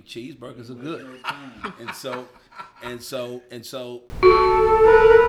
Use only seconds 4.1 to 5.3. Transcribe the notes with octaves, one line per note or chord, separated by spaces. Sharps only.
F#4 A4
A#4 B4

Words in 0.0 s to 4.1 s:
cheeseburgers are good, and so, and so, and so,